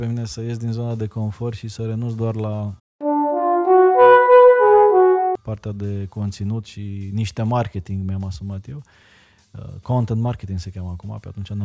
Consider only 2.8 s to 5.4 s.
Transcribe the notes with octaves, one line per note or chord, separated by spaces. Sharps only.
D4
F4
F#4
B4
B4
G#4
F#4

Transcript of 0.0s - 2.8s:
mine să ies din zona de confort și să renunț doar la